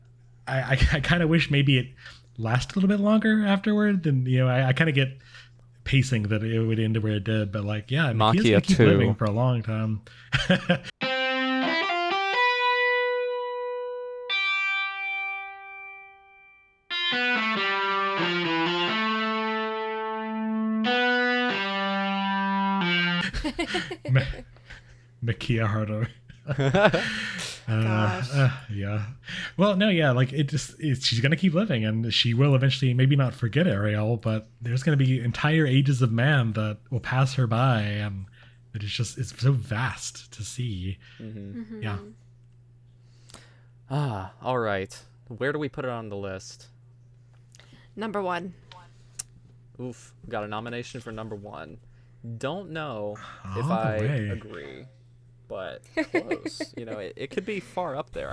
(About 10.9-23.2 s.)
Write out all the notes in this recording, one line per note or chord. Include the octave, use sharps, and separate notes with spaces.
C4
F4
E4
G4
F4
G4
B4
G4
F4
B3
A3
G3
E3
F3
E3
F3
A3
B3
G3
F3